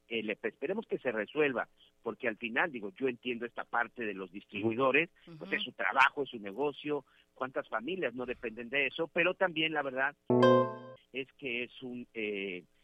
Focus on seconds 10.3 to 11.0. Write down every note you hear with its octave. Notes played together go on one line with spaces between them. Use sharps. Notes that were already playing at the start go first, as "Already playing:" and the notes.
Already playing: B2 A3
C5